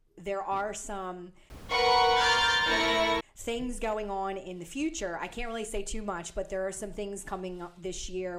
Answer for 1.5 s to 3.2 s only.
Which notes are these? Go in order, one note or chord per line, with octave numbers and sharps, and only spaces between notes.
A#4 B4 F#5 B5 C#6
A#5 C6 D6 F6 G6 A6
A3 E4 A#4 C#6 A#6 C#7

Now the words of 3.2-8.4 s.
things going on in the future. I can't really say too much, but there are some things coming up this year